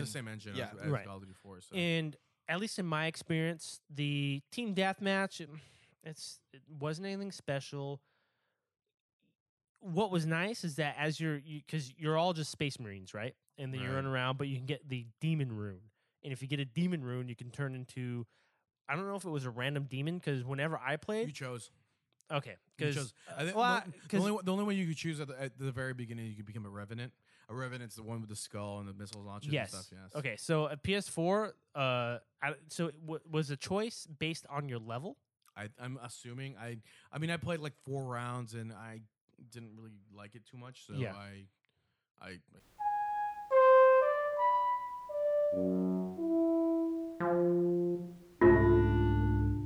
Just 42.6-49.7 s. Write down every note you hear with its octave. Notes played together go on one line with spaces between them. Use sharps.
G#5
C5
D5
B5
D5
F#2
E4
F3
C2 G#2 A3 C#4 D4 F4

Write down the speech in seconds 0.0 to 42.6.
the same engine. Yeah. as, as Right. Call of Duty Four. So. and at least in my experience, the team deathmatch, it, it's it wasn't anything special. What was nice is that as you're because you, are all just space marines, right? And then you run around, but you can get the demon rune, and if you get a demon rune, you can turn into. I don't know if it was a random demon because whenever I played, you chose. okay, because. I well, the, only the only way you could choose at the, at the very beginning, you could become a revenant. A revenant's the one with the skull and the missile launchers yes. and stuff. Yes. Okay, so at PS4, uh, I, so it w- was a choice based on your level. I, I'm assuming. I I mean, I played like four rounds and I didn't really like it too much. So Yeah. I I, I